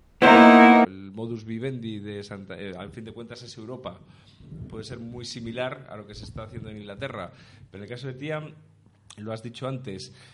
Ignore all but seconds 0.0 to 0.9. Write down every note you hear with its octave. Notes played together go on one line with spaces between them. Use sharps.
A#3 B3 D#4 E4 C5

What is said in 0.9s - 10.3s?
el modus vivendi de Santa, eh, al fin de cuentas es Europa, puede ser muy similar a lo que se está haciendo en Inglaterra. Pero en el caso de Tiam, lo has dicho antes,